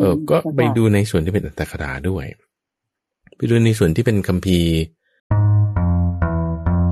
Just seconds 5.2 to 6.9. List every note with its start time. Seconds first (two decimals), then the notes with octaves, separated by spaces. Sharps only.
5.31 G#2
5.76 F2
6.22 E2
6.66 F2